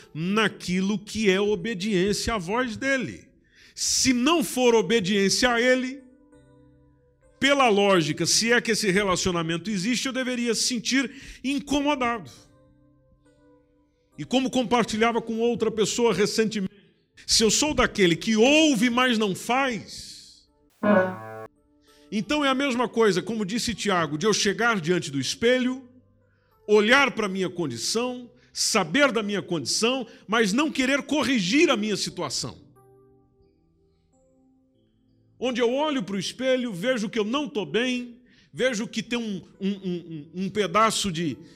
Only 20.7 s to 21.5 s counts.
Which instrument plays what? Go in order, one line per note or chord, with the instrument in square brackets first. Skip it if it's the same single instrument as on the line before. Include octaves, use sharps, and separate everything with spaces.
[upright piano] A2 [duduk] G#3
[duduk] F#3